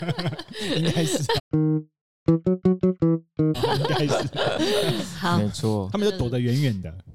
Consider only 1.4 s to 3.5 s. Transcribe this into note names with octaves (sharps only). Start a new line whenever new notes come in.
D#3
E3
F#3
F#3
F#3
E3
D#3